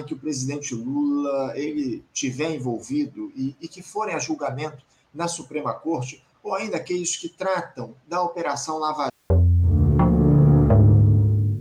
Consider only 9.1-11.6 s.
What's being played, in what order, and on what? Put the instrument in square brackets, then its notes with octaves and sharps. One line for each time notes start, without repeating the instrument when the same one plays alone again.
[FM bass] F2
[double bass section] D2 A#2
[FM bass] F3
G#2